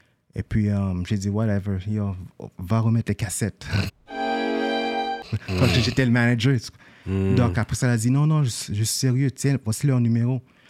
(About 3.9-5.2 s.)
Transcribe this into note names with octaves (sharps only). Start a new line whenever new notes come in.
A#3 C#4 E4 G#4 G5
G5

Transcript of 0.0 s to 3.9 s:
Et puis, euh, j'ai dit, whatever, yo, va remettre les cassettes.